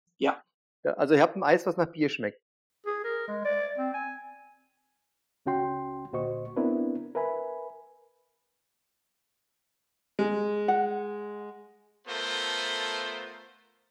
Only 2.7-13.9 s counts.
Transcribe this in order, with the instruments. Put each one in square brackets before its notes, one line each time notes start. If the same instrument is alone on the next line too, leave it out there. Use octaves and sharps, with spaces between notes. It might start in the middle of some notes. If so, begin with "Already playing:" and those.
[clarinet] G#4
A#4
G#3
D5
C4
G#5
[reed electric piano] C#2 C#3 C#4 F#4 G5 C6
D2 A#2 F#4 C5 D#5 C#6
B3 C4 D4 E4 A#4 B4
A#4 B4 E5 G#5 B5
[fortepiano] G#3
[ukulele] F#5
[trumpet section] A3 B3 F4 A4 A#4 C5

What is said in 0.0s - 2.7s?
Ja. ja. Also ihr habt ein Eis, was nach Bier schmeckt?